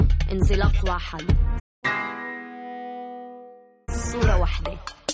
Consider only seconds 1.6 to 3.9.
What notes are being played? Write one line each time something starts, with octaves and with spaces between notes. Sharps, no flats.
G#3 B3 E4 G4 D6 A#6 C7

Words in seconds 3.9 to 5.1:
صورة واحدة.